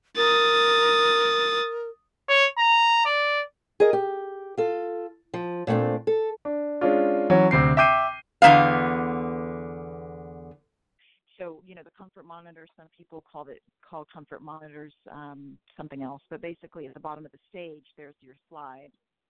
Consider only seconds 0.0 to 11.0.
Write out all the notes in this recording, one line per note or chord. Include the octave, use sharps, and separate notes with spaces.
A#4 D#6 A6
C#5
A#5
D5
G#4 A#4 D#5
G4
F4 A4
F3
A#2 A3 B3 C4 D4
A4
D4
G#3 C#4 D4 F4
E3 F#3 C#4
D2 C3 C4 C7
E5 G5 D6 G6 C7 D#7
E2 D3 G3 B3 F5